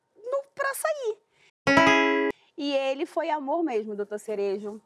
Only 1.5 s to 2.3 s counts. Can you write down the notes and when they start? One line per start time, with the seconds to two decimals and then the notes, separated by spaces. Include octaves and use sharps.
1.67 C#4
1.77 E4
1.87 G#4